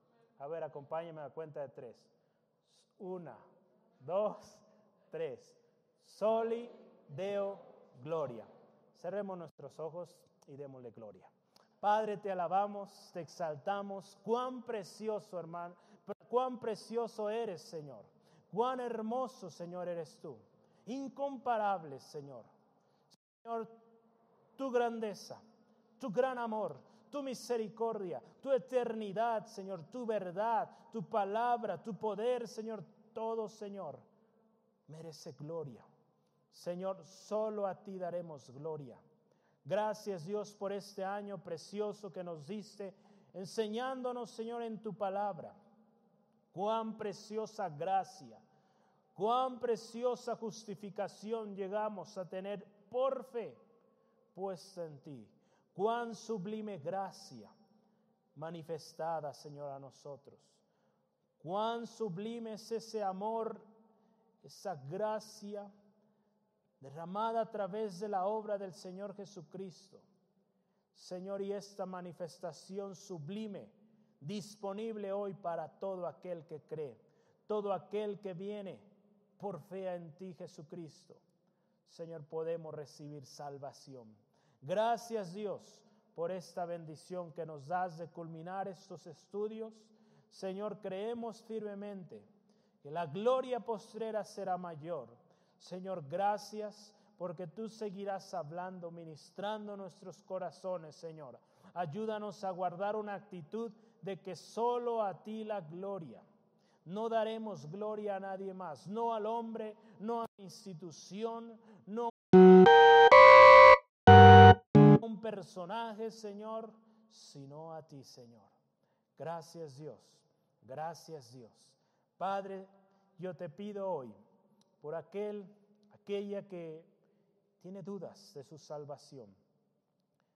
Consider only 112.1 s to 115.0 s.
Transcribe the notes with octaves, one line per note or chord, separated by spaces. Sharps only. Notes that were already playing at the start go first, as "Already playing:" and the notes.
F#3
A#4 G5
C5 D5 B5 C#6
G2 A#4 F#5
D3 G#3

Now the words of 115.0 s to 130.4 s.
un personaje, Señor, sino a ti, Señor. Gracias Dios, gracias Dios. Padre, yo te pido hoy por aquel, aquella que tiene dudas de su salvación,